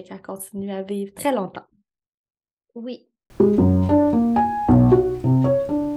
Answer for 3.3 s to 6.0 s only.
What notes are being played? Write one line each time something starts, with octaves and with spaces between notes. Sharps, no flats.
G#3
F#2
D4
A#3
G#5
B1
F#4
C3
C#5
D4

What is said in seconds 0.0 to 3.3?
qu'elle continue à vivre très longtemps. Oui.